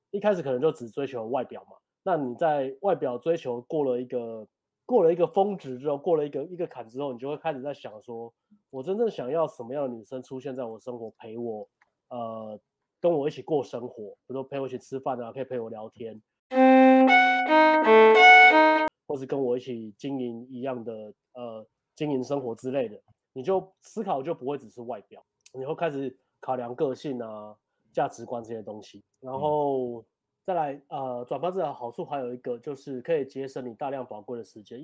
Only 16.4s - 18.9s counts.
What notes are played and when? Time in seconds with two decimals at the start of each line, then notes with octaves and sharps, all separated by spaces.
16.53 C4
17.09 F#5
17.48 D#4
17.84 A3
18.16 F#5
18.53 D#4